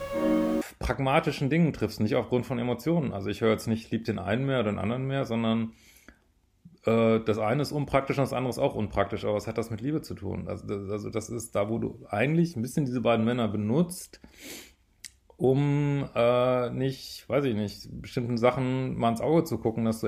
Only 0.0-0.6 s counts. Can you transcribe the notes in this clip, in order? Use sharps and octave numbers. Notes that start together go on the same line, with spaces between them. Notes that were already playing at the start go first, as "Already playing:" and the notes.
Already playing: C#5
D#3 F#3 A#3 D#4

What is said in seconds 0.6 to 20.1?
pragmatischen Dingen triffst, nicht aufgrund von Emotionen. Also ich höre jetzt nicht, lieb den einen mehr oder den anderen mehr, sondern äh, das eine ist unpraktisch und das andere ist auch unpraktisch, aber was hat das mit Liebe zu tun? Also das, also das ist da, wo du eigentlich ein bisschen diese beiden Männer benutzt, um äh, nicht, weiß ich nicht, bestimmten Sachen mal ins Auge zu gucken, dass du